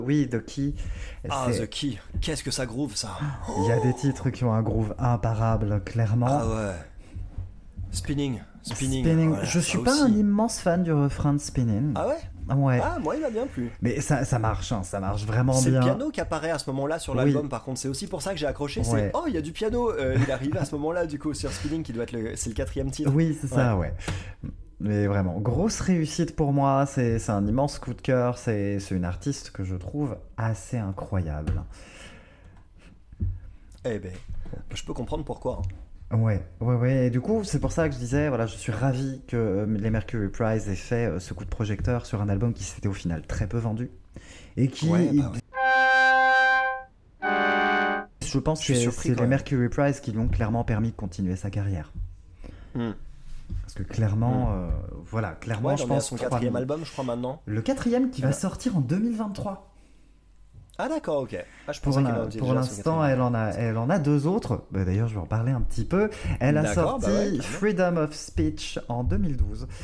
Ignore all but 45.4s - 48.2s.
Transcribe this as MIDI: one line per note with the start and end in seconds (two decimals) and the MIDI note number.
45.56 46.83 72
45.56 46.83 79
47.23 47.99 55
47.23 47.99 56
47.23 47.99 62
47.23 47.99 66
47.23 47.99 78
47.23 47.99 79